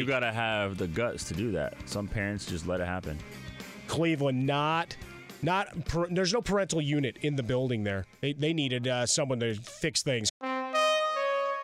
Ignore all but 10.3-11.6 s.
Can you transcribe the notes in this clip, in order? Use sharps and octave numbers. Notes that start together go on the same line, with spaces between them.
C4
D#5
C#5